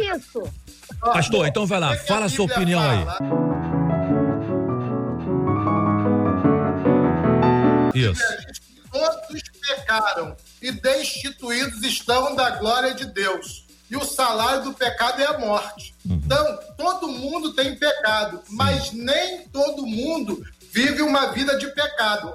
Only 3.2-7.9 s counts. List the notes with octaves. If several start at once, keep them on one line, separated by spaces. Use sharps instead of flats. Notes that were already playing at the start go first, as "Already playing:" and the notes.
Already playing: C#3 E5
E3 B3 D4
E2
C#3 E3
F#2 E5
D3 A3 C#4
A2
F#3 C#4
B2 D6
A3 C#4
E2
C#3 F#3
G#2 C#6
D6
E3 G#3 C#6
D6
G#2 C#6
G#3 B3
F#2 D6
D3 A3 D4 C#6
F#2
C#3 F#3 B3 D4
E2
B2 A3
B2 A5
A3 D4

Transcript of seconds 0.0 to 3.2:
isso. Pastor, então vai lá, fala a sua opinião fala?